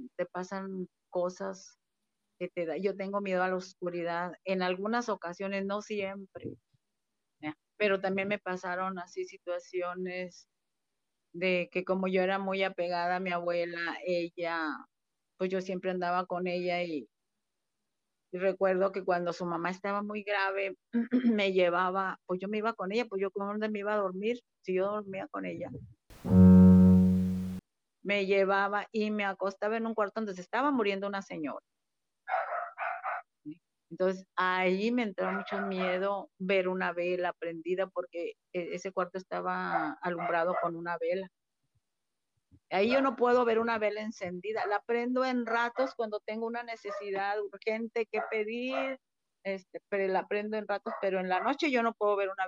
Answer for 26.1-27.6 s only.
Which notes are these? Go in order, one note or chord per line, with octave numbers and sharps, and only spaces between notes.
F#2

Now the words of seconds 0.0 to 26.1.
te pasan cosas te da. Yo tengo miedo a la oscuridad en algunas ocasiones, no siempre, pero también me pasaron así situaciones de que como yo era muy apegada a mi abuela, ella, pues yo siempre andaba con ella y, recuerdo que cuando su mamá estaba muy grave, me llevaba, pues yo me iba con ella, pues yo con dónde me iba a dormir, si yo dormía con ella,